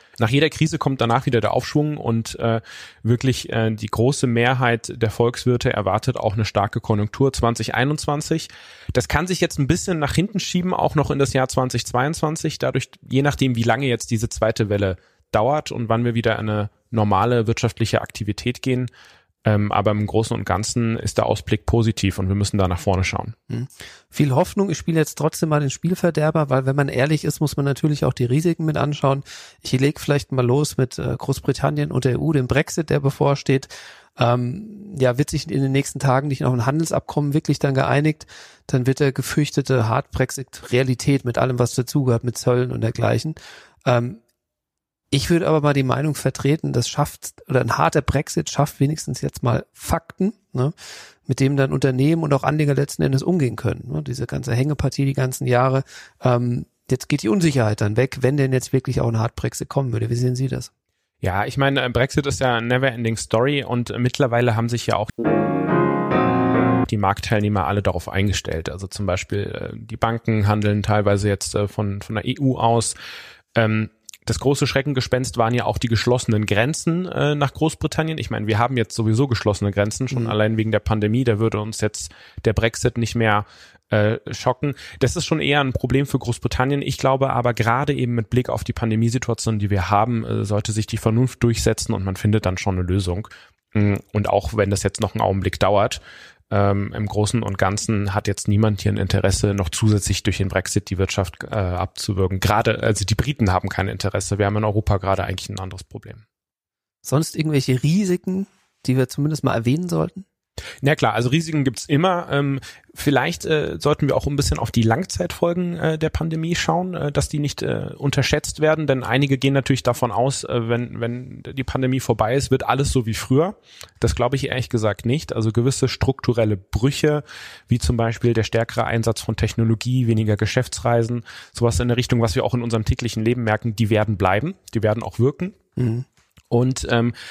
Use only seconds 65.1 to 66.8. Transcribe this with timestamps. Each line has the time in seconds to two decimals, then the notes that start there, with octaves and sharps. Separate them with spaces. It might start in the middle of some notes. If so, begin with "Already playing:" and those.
65.18 A#2
65.24 G#2 D#3 A#3 C#4 F4
65.45 F#2
65.67 F#2 C#3 F3 G#3 D#4
65.82 F#2
66.11 F2 A#2 F#3 C4 D#4
66.54 A#2 F#3 C4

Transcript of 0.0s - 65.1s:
nach jeder Krise kommt danach wieder der Aufschwung und äh, wirklich äh, die große Mehrheit der Volkswirte erwartet auch eine starke Konjunktur 2021. Das kann sich jetzt ein bisschen nach hinten schieben, auch noch in das Jahr 2022, dadurch, je nachdem, wie lange jetzt diese zweite Welle dauert und wann wir wieder eine normale wirtschaftliche Aktivität gehen. Ähm, aber im Großen und Ganzen ist der Ausblick positiv und wir müssen da nach vorne schauen. Hm. Viel Hoffnung. Ich spiele jetzt trotzdem mal den Spielverderber, weil wenn man ehrlich ist, muss man natürlich auch die Risiken mit anschauen. Ich lege vielleicht mal los mit äh, Großbritannien und der EU, dem Brexit, der bevorsteht. Ähm, ja, wird sich in den nächsten Tagen nicht noch ein Handelsabkommen wirklich dann geeinigt, dann wird der gefürchtete Hard Brexit Realität mit allem, was dazugehört, mit Zöllen und dergleichen. Ähm, ich würde aber mal die Meinung vertreten, das schafft, oder ein harter Brexit schafft wenigstens jetzt mal Fakten, ne, mit dem dann Unternehmen und auch Anleger letzten Endes umgehen können. Ne, diese ganze Hängepartie die ganzen Jahre. Ähm, jetzt geht die Unsicherheit dann weg, wenn denn jetzt wirklich auch ein Hard Brexit kommen würde. Wie sehen Sie das? Ja, ich meine, Brexit ist ja eine never-ending Story und mittlerweile haben sich ja auch